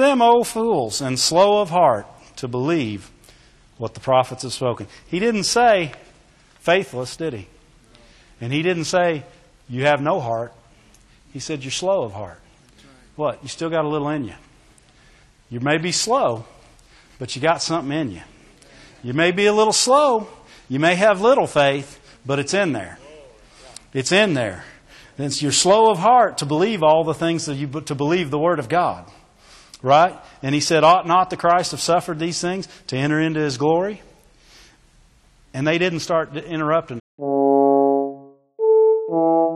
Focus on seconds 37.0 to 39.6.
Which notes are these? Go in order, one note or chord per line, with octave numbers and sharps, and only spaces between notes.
C#3
A4
E3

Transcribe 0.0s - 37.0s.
them, O fools, and slow of heart to believe what the prophets have spoken. He didn't say faithless, did he? And he didn't say you have no heart. He said you're slow of heart. What? You still got a little in you. You may be slow, but you got something in you. You may be a little slow. You may have little faith, but it's in there. It's in there then you're slow of heart to believe all the things that you to believe the word of God. Right? And he said, Ought not the Christ have suffered these things to enter into his glory? And they didn't start interrupting